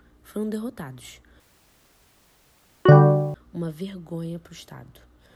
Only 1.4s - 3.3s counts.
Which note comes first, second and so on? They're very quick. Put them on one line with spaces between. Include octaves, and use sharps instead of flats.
F#4 D3 G3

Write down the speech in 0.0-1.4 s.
Foram derrotados.